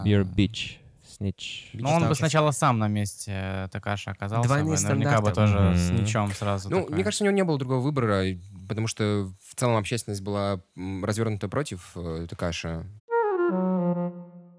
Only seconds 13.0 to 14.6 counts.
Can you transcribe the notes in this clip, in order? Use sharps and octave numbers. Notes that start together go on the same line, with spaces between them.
A#4
G#4
F#4
F4
F#3
F3
F3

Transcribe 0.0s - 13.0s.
you're a bitch, snitch. Ну, он бы сначала сам на месте э, Такаши оказался. Двойные бы, Наверняка бы тоже с ничем сразу. Ну, такое. мне кажется, у него не было другого выбора, потому что в целом общественность была развернута против э, Такаши.